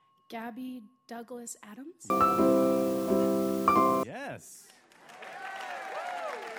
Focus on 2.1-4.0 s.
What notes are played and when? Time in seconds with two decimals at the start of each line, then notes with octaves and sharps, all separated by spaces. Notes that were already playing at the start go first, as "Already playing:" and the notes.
Already playing: G3 C4 E4 D6
2.21 E6
2.38 G3 C4 E4
3.08 G3 C4 E4
3.68 D6
3.76 G3 C4 E4 C6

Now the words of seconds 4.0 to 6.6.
Yes.